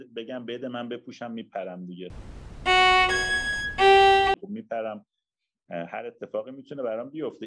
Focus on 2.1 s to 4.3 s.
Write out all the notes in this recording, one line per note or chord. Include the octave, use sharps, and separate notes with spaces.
F#4
G#6
G4